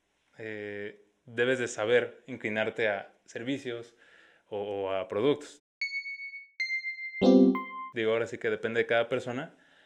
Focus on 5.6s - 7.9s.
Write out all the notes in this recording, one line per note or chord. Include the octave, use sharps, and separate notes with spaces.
C#7
C7
G3 B3 C4 F4 G4
C6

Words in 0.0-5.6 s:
eh, debes de saber inclinarte a servicios o, a productos?